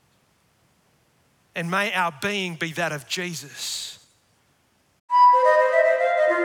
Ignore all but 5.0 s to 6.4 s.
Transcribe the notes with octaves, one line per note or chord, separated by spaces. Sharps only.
B5
C5
D#5
C5
E5
C5
F5
D#5
F4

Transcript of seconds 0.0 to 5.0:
And may our being be that of Jesus.